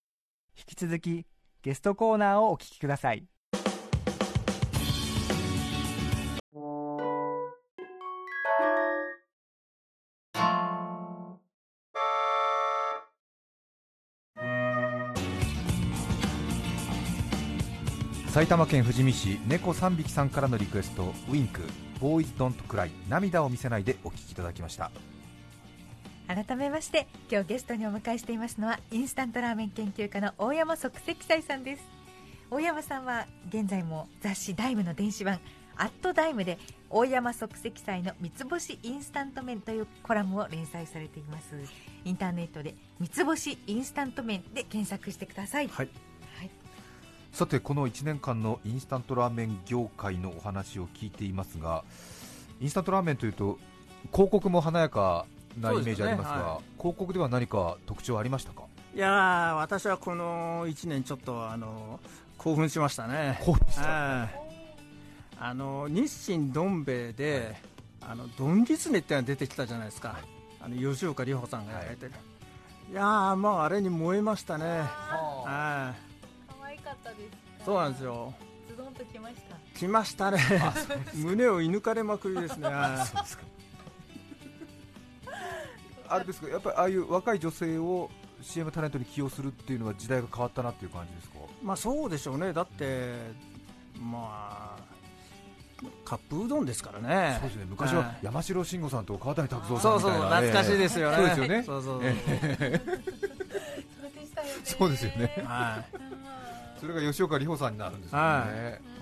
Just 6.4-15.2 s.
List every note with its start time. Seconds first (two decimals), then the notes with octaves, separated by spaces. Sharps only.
6.54 D3
6.98 B4
7.78 F#4
8.01 C#6
8.27 G#6 B6
8.45 C#5 E5 A5 A#5 C#6 F#6
8.59 D#4 F4 C#5 D6 G#6
8.77 A#6
10.34 F3 F#3 G#3 A3 F4
11.95 A4 C#5 D#5 F5 D6
14.38 B2 D#5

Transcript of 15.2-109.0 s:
埼玉県富士見市猫3匹さんからのリクエストウィンク Boys Don't Cry 涙を見せないでお聞きいただきました 改めまして今日ゲストにお迎えしていますのはインスタントラーメン研究家の大山即席斎さんです大山さんは現在も雑誌「ダイムの電子版「アットダイムで大山即席斎の三つ星インスタント麺というコラムを連載されています。インターネットで三つ星インスタント麺で検索してください。はい。はい。さてこの1年間のインスタントラーメン業界のお話を聞いていますが インスタントラーメンというと広告も華やかなイメージありますがねは広告では何か特徴ありましたか？いやー、私はこの1年ちょっと、あの、興奮しましたね。興奮したはいあの、日清どん兵衛で、あの、ドンギツネってのが出てきたじゃないですか。あの、吉岡里帆さんがやられてる。い、やー、まあ、あれに燃えましたね。はい可愛かったですそうなんですよ。ズドンときました？来ましたね。胸を射抜かれまくりですね。はいそうですかあれですかやっぱりああいう若い女性を CM タレントに起用するっていうのは時代が変わったなっていう感じですか？まあそうでしょうね。だって、まあ、カップうどんですからね。そうですね。昔は山城慎吾さんと川谷拓三さそうそう、んみたいな懐かしいですよね。そうですよね。そうそうそう。そうですよね。はい。それが吉岡里帆さんになるんですよね、